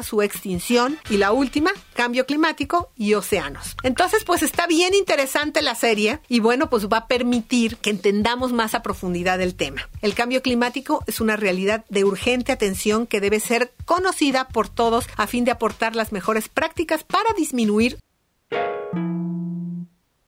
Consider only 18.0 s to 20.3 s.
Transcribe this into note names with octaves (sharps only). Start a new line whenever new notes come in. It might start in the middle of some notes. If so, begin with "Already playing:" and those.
G#4 A#4 B4 C#5 D#5 F5
F3 E4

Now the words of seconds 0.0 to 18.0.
su extinción. Y la última, cambio climático y océanos. Entonces, pues está bien interesante la serie y bueno, pues va a permitir que entendamos más a profundidad el tema. El cambio climático es una realidad de urgente atención que debe ser conocida por todos a fin de aportar las mejores prácticas para disminuir